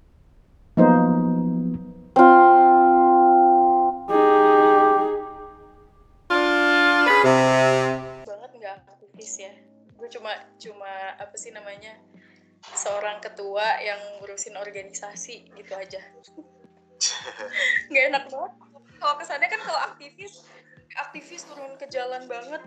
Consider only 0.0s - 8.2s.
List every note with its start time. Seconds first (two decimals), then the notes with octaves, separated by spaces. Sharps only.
0.77 F3 F#3 A#3 B3 D#4 C5
2.16 C4 F4
4.10 D#4 G4 G#4
6.31 D4 F4
7.07 C#4 G#4 B4
7.24 C3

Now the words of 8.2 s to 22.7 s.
banget nggak aktivis ya gue cuma cuma apa sih namanya seorang ketua yang ngurusin organisasi gitu aja nggak enak banget kalau kesannya kan kalau aktivis aktivis turun ke jalan banget